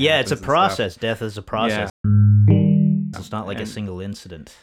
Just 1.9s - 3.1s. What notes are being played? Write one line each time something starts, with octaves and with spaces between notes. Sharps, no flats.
G#2
D#3 G3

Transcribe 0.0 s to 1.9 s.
Yeah, it's a and stuff. process. Death is a process.